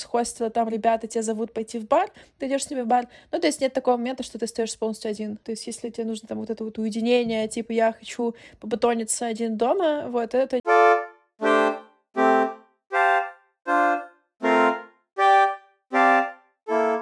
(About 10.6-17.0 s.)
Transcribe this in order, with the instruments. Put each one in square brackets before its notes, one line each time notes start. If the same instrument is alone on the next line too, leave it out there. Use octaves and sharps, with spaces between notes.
[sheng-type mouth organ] F4 A4 D5
A3 D4 G4 C5 G5
A3 C4 G4
G4 C5 F5 A5
D4 F4 C5
A3 C4 F4 A#4 F5
G4 D5 G5
C4 G4 D5 F5 A5
A#3 E4 A4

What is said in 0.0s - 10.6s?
хостела, там ребята тебя зовут пойти в бар, ты идешь с ними в бар. Ну, то есть нет такого момента, что ты остаешься полностью один. То есть если тебе нужно там вот это вот уединение, типа я хочу побатониться один дома, вот, это